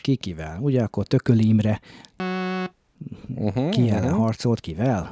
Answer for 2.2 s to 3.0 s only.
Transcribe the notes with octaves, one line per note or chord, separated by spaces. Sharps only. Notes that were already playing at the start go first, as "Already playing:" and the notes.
Already playing: F#3